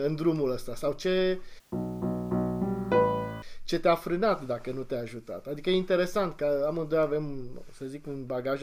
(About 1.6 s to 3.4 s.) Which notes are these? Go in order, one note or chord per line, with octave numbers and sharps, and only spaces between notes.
B1
B1
B1
G3
A1 B4